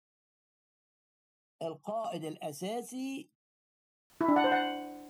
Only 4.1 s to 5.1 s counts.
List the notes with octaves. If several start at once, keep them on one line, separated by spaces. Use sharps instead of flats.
E4
D4
F#5
C5
F#5